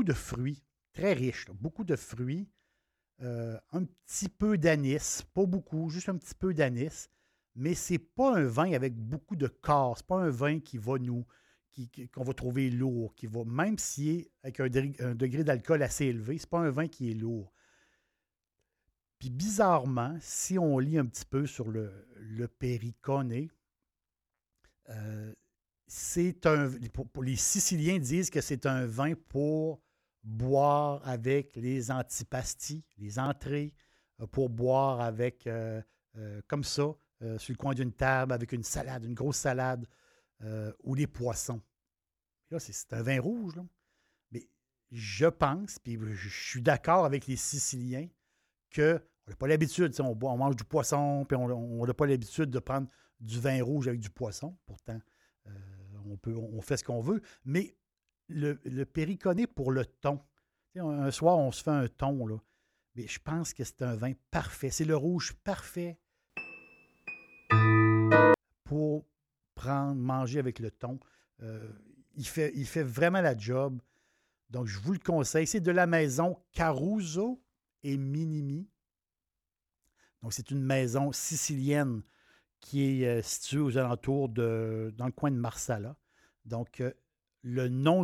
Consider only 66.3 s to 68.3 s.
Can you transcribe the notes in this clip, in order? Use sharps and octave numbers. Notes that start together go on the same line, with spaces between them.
E7
D#7
A2 D#6 A6 B6 D7 E7
D4 D#4 A#4 B4 D#5